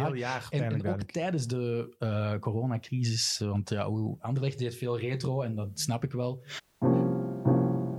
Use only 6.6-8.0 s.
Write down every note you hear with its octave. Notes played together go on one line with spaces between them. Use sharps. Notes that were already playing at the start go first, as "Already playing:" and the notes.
C2 C3 F3 A#3 C#4
C2 C3 F3 A#3 C#4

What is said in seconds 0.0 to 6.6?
heel jaar En, ook duidelijk. tijdens de eh, coronacrisis, want ja, Anderlecht deed veel retro en dat snap ik wel.